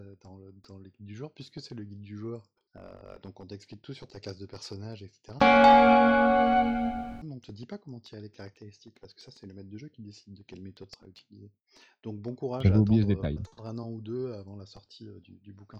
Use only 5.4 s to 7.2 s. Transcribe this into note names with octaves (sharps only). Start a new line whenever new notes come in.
A#3 C#4 F#5
G#5